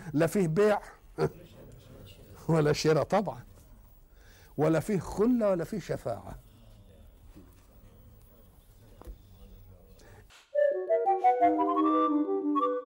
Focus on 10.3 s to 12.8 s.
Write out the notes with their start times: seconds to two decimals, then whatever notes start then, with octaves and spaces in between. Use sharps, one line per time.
10.54 C#5 D5
10.72 F#4
10.88 A#4 E5
11.05 F#4 G5
11.23 B4 F#5
11.40 D#4 F5
11.57 G4 B5
11.66 C6
11.74 D#4 C#6
11.83 D6
11.91 B4
12.08 D4
12.25 G4
12.42 D4
12.55 C#6
12.59 B4 D6